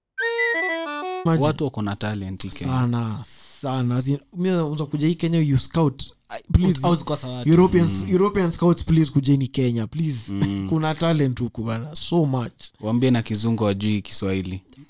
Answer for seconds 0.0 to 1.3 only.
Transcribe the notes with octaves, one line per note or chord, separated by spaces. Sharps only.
G6
A#4 A#6
B6
A#6
E4 B6
F#4
E4
D4
F#4